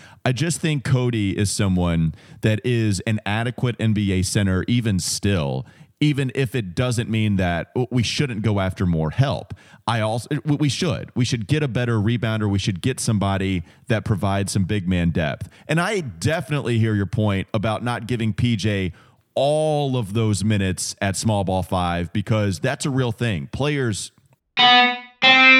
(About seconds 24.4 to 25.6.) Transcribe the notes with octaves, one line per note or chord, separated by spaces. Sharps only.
B3
C4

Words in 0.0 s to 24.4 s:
I just think Cody is someone that is an adequate NBA center, even still even if it doesn't mean that we shouldn't go after more help. I also we should. We should get a better rebounder. We should get somebody that provides some big man depth. And I definitely hear your point about not giving PJ all of those minutes at small ball 5 because that's a real thing. Players